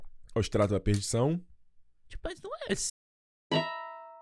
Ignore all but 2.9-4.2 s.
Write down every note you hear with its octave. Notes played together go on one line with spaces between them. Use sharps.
E5 A#5 B5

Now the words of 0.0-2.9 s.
O extrato da perdição. Tipo, mas não é,